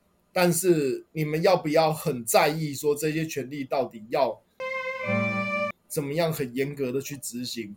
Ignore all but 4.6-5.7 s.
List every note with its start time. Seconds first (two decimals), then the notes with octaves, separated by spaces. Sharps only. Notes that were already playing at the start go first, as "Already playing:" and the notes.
Already playing: C5
5.05 A2 G3 D5